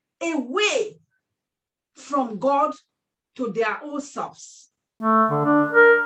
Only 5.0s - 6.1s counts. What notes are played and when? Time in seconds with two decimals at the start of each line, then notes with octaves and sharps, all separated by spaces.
5.01 A3
5.30 D3
5.45 D4
5.73 A#4